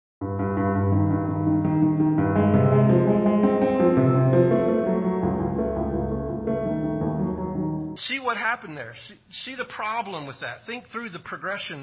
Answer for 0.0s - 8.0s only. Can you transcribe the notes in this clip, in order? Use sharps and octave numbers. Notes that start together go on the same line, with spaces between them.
G2
G2
G2
G2
D#3
G2
D#3
D#3
D#3
D#3
D#3
G2
G#3
C3
G#3
F3
G#3
G#3
C4
C4
F3
C3
C4
F3
A3
A3
F#3
F#3
C#2
C#2
A3
C#2
C#2
A3
C#2
A3
D#3
D#3
D#2
F#3
F#3
D#3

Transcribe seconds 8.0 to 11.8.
see what happened there. See, see the problem with that. Think through the progression